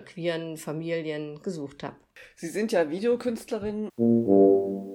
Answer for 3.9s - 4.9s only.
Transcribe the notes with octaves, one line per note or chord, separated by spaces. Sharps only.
A#2
G2